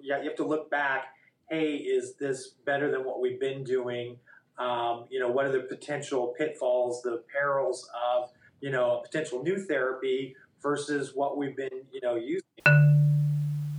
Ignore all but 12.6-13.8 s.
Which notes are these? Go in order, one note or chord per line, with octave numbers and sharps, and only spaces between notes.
D3